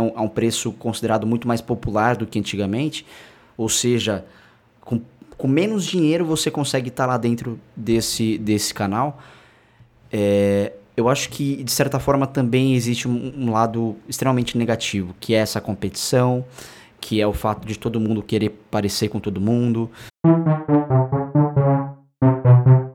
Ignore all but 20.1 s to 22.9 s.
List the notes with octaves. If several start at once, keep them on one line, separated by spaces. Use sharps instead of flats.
E3
D#3
D3
C3
C#3
D3
C#3
C3
B2
C3